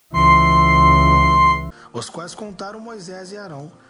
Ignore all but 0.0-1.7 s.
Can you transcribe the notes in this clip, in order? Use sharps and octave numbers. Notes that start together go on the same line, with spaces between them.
C#2 E3 C6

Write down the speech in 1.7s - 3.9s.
os quais contaram Moisés e Arão,